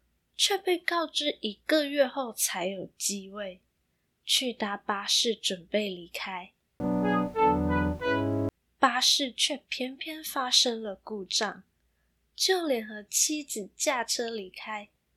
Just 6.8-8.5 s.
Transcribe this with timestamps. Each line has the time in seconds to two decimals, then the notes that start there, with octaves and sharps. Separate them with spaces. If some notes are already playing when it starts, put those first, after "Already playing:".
Already playing: B2 F#3 B3 D4
7.02 G#4
7.36 E2 D3 F#3 B3 D4 A4
7.68 B4
8.01 G#2 G#3 C#4 E4 B4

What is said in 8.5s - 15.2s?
巴士却偏偏发生了故障。就连和妻子驾车离开，